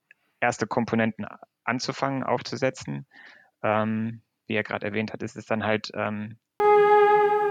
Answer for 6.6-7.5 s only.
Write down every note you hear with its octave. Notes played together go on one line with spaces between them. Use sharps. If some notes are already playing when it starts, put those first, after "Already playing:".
Already playing: G#4